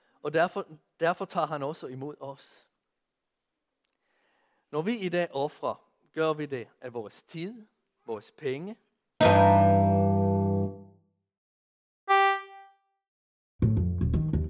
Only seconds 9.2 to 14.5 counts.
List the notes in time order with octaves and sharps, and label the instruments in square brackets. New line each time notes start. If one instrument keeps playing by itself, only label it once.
[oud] G2 E3 D#4
[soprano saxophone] G4
[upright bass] A2
F2
D#1
D#3
D#2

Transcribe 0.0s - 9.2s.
og derfor, derfor tager han også imod os. Når vi i dag offrer, gør vi det af vores tid, vores penge,